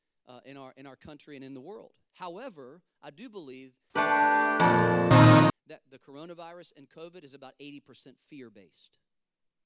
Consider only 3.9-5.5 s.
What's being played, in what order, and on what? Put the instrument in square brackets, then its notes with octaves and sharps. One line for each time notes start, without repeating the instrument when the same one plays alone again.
[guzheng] A3 B4 [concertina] D4 G4
[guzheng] F2 A#2 [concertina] A5
[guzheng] F2 C5 [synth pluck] A#2 C4 [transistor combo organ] D#3 [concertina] B4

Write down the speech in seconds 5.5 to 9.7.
that the coronavirus and COVID is about 80% fear based.